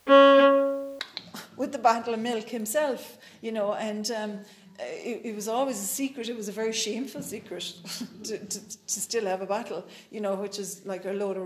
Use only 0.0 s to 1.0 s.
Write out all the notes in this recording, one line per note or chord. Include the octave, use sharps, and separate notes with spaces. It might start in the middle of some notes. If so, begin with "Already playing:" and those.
C#4